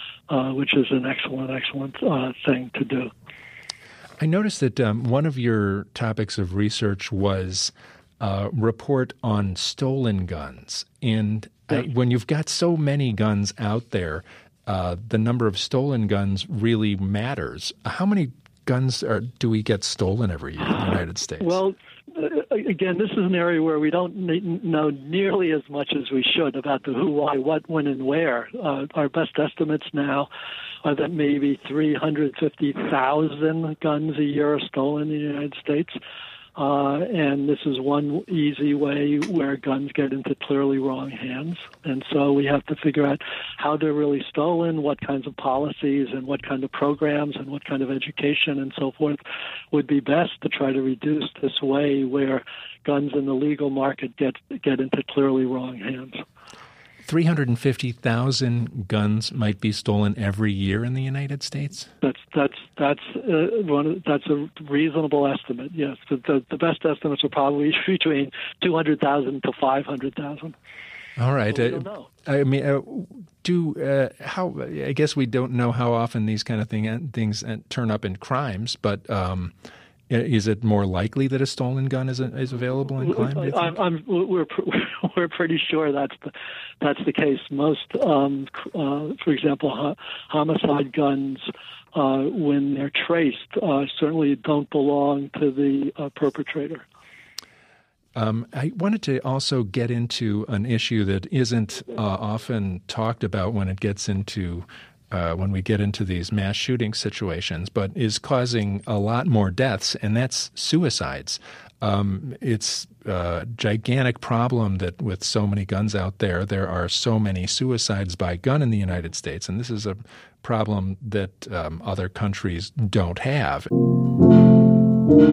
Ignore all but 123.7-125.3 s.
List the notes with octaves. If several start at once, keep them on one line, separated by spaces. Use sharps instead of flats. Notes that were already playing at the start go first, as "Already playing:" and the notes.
Already playing: C3 F3 A#3 F4
C3 F3 A3
D3 A3 D#4 A#4